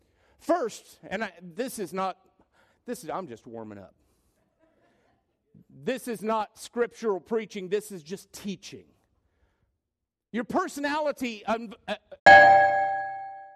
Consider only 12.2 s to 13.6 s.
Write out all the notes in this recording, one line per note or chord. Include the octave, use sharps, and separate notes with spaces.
D5 G5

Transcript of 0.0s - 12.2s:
First, and I, this is not, this is, I'm just warming up. This is not scriptural preaching, this is just teaching. Your personality, um, uh,